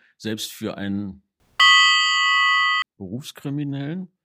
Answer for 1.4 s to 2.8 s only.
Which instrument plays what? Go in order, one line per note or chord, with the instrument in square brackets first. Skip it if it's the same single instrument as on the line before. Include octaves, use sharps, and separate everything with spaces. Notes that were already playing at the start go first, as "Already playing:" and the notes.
[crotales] C#6 D#6 B6 F#7 G7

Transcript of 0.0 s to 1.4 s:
selbst für einen